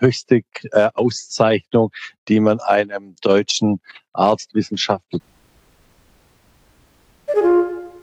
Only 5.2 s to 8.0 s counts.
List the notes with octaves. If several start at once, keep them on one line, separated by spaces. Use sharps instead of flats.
D5
G#4
F4